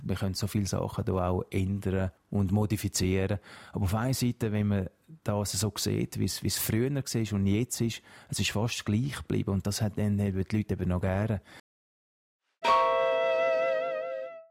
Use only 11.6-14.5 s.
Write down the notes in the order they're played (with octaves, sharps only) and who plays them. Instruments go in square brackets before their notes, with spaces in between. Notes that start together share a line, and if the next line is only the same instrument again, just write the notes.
[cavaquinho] A#4 C#6 [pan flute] C5 [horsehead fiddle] E5